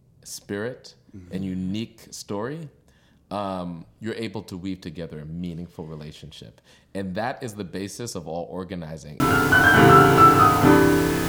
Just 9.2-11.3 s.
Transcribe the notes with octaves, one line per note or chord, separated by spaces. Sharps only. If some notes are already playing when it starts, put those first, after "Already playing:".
Already playing: C#2 C3 E3 A3 E6
F6
F#6
G6
C#2 C3 E3 A3 F#6
E6
F6
E6
E6
D#6
F2 C3 E3 A3 D4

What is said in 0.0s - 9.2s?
spirit and unique story, um, you're able to weave together a meaningful relationship. And that is the basis of all organizing.